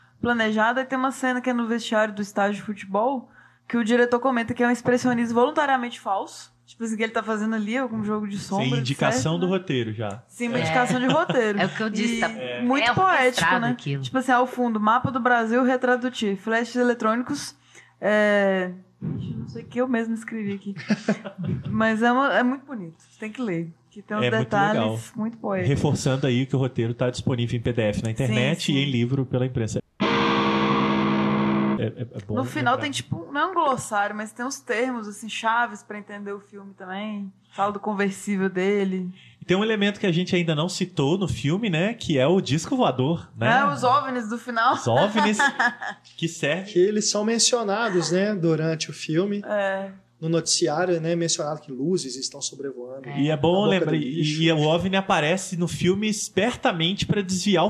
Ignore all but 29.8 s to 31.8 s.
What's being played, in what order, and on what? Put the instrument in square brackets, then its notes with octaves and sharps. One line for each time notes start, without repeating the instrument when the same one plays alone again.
[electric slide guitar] G#3 E4 G4 A#4